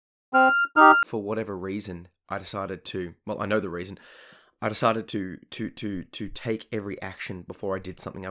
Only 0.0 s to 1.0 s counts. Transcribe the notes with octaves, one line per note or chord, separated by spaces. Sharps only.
C4 F6
D#4 G4 F6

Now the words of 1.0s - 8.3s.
for whatever reason, I decided to, well, I know the reason, I decided to to to to take every action before I did something I